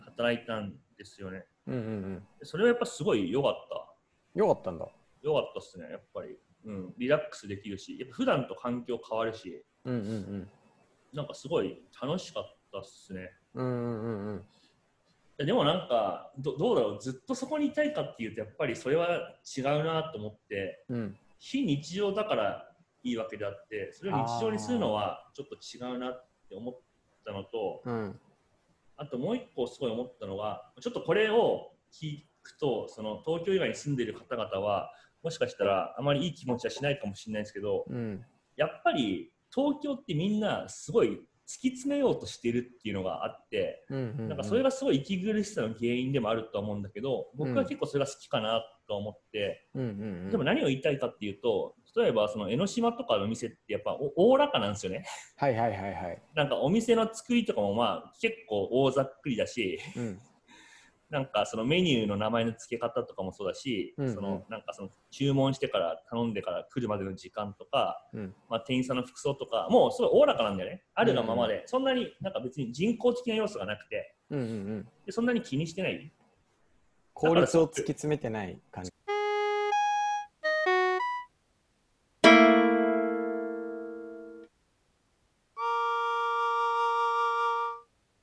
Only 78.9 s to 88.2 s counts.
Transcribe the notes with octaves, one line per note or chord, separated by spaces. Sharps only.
G#4
G#5
D#5
F#4
B5
A3 A#3 E4
A#4 D6